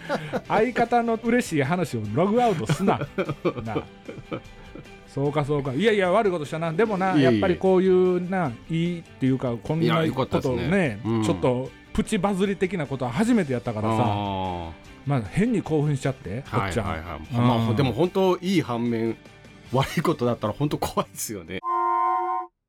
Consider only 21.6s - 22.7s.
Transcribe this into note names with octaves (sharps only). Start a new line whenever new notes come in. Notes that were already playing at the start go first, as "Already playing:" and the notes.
F4 F#5 A#5 C6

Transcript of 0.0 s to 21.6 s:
相方の嬉しい話をログアウトすな。なそうかそうか。いやいや悪いことしたな。でもなやっぱりこういうないいっていうかこんなことねねうん。ちょっとプチバズり的なことは初めてやったからさ。あまあ変に興奮しちゃってっちゃん、はいはい。はいうん。まあでも本当いい反面悪いことだったら本当怖いですよね。